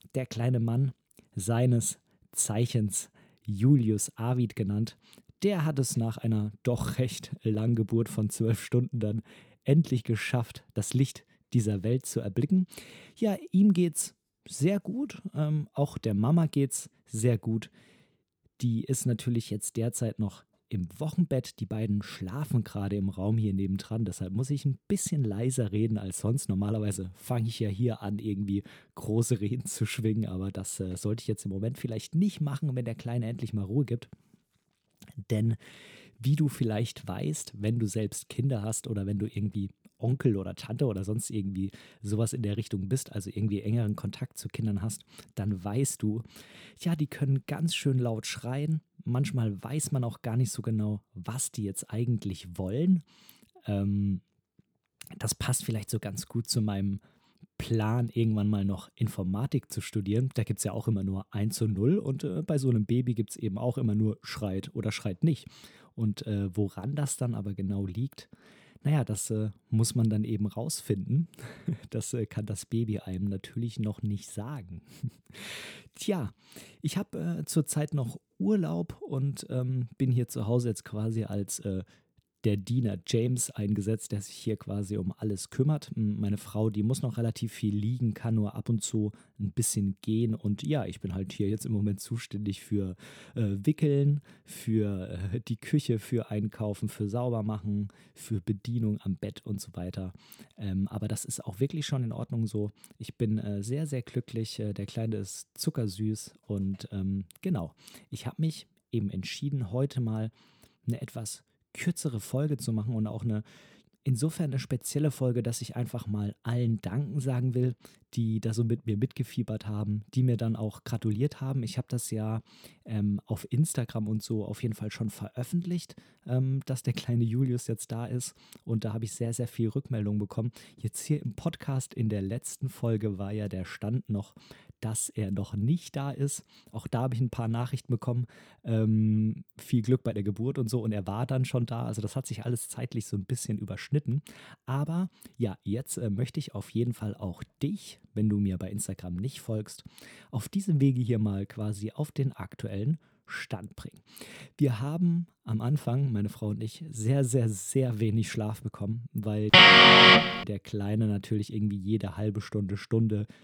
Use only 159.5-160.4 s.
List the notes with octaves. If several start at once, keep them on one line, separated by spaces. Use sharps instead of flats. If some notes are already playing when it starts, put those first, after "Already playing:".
F#3 A#3